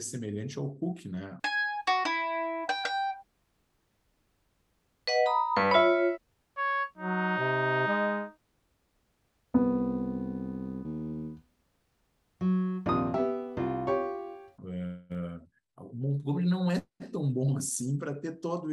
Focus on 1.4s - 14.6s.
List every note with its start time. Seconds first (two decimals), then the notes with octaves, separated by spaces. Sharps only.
1.44 G#5
1.87 F#4
2.05 E4
2.69 G5
2.85 G5
5.07 B4 D#5 F#5
5.26 A#5 B5 D#6
5.57 G2 B4
5.71 F4 C#5 E5 B5
6.58 C#5
6.98 F#3 D#4
7.38 C3
7.87 G#3
9.54 C2 B3
10.84 D#2
12.41 F#3
12.86 A#1 D#2 C3 F4 D#6
13.14 B3 G4 E5
13.57 C2 F4
13.87 G4 C#5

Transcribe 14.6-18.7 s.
Uh, o Montgomery não é tão bom assim para ter todo